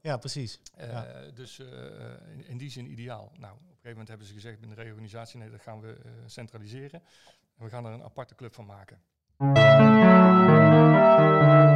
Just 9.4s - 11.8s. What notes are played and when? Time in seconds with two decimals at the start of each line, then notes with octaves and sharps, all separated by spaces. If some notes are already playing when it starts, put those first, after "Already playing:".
Already playing: C#3
9.56 A2 E5
9.79 A3
10.02 F#3
10.25 A2
10.48 D#3
10.71 A#3
10.93 G3
11.18 D#3
11.40 D3